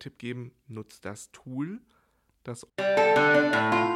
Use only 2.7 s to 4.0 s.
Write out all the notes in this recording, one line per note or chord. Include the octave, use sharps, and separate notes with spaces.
G3
A4
D3
D4
A2
F4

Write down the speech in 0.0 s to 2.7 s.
Tipp geben, nutzt das Tool. das